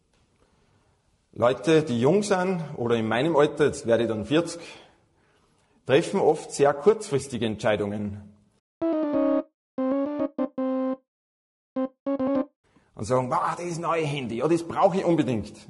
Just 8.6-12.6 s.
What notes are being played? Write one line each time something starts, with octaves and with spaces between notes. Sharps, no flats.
E4
D#4
D4
C#4 D#4
C4
C#4
D4
C#4 D#4
C4 D4
C4
C4
C#4
C4
C#4
C4 D4